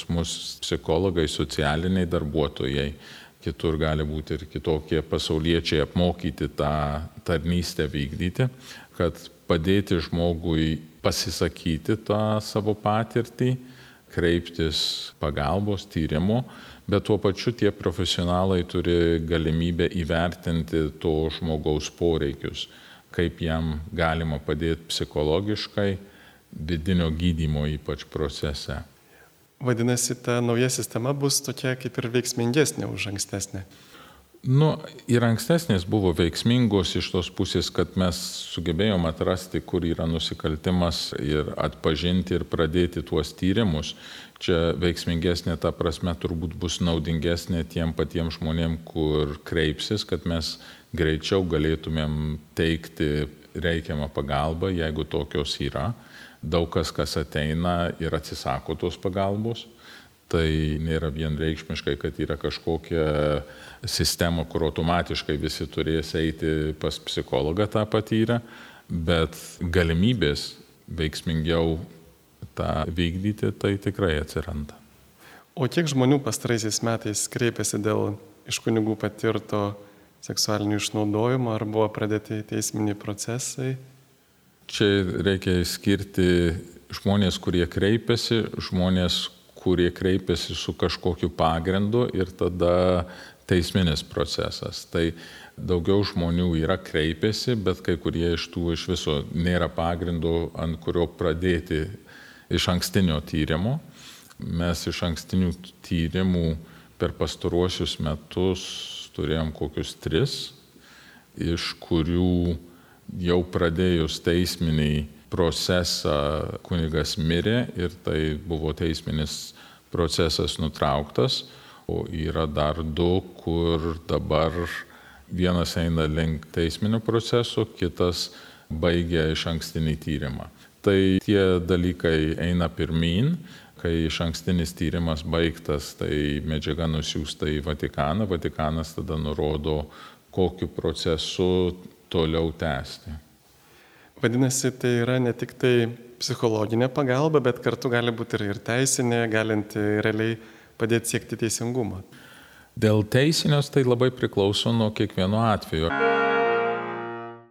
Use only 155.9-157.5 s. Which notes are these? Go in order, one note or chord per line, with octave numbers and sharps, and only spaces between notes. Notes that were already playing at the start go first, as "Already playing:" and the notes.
Already playing: C#3 G#3
A#3 A#4
A#2 F3 G#3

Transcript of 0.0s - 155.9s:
mus psichologai, socialiniai darbuotojai, kitur gali būti ir kitokie pasauliečiai apmokyti tą tarnystę vykdyti, kad padėti žmogui pasisakyti tą savo patirtį, kreiptis pagalbos, tyrimo, bet tuo pačiu tie profesionalai turi galimybę įvertinti to žmogaus poreikius, kaip jam galima padėti psichologiškai, vidinio gydymo ypač procese. Vadinasi, ta nauja sistema bus tokia kaip ir veiksmingesnė už ankstesnę. Nu, ir ankstesnės buvo veiksmingos iš tos pusės, kad mes sugebėjom atrasti, kur yra nusikaltimas ir atpažinti ir pradėti tuos tyrimus. Čia veiksmingesnė ta prasme turbūt bus naudingesnė tiem patiems žmonėm, kur kreipsis, kad mes greičiau galėtumėm teikti reikiamą pagalbą, jeigu tokios yra. Daug kas, kas ateina ir atsisako tos pagalbos tai nėra vienreikšmiškai, kad yra kažkokia sistema, kur automatiškai visi turės eiti pas psichologą tą patyrę, bet galimybės veiksmingiau tą vykdyti, tai tikrai atsiranda. O kiek žmonių pastaraisiais metais kreipėsi dėl iš kunigų patirto seksualinio išnaudojimo ar buvo pradėti teisminiai procesai? Čia reikia skirti žmonės, kurie kreipiasi, žmonės, kurie kreipiasi su kažkokiu pagrindu ir tada teisminis procesas. Tai daugiau žmonių yra kreipėsi, bet kai kurie iš tų iš viso nėra pagrindo, ant kurio pradėti iš ankstinio tyrimo. Mes iš ankstinių tyrimų per pastaruosius metus turėjom kokius tris, iš kurių jau pradėjus teisminiai procesą kunigas mirė ir tai buvo teisminis procesas nutrauktas, o yra dar du, kur dabar vienas eina link teisminio proceso, kitas baigia iš ankstinį tyrimą. Tai tie dalykai eina pirmin, kai iš ankstinis tyrimas baigtas, tai medžiaga nusiųsta į Vatikaną, Vatikanas tada nurodo, kokiu procesu toliau tęsti. Vadinasi, tai yra ne tik tai psichologinė pagalba, bet kartu gali būti ir, teisinė, galinti realiai padėti siekti teisingumą. Dėl teisinės tai labai priklauso nuo kiekvieno atveju.